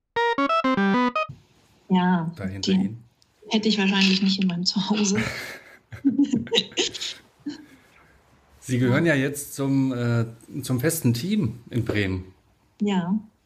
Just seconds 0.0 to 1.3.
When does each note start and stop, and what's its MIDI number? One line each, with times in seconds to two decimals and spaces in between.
0.16 0.33 70
0.38 0.46 61
0.49 0.60 76
0.64 0.74 60
0.77 0.94 55
0.94 1.08 59
1.16 1.23 75